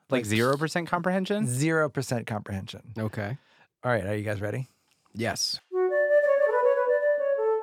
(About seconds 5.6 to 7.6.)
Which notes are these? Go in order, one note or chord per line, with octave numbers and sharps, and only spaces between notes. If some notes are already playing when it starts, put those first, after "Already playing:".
F#4
D5
D5
D5
C#5
D5
A4
B4
C#5
B4
D5
D5
C#5
A4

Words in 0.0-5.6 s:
Like zero percent comprehension. Zero percent comprehension. Okay. All right, are you guys ready? Yes.